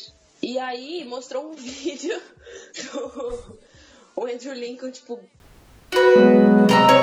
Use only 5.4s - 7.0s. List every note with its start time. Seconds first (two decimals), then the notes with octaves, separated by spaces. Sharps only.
5.92 F#4 B4
6.15 F#3 G#3 B3
6.69 C3 D#5 A#5 E6
6.89 C4 C#5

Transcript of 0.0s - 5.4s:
E aí mostrou um vídeo do o Andrew Lincoln, tipo,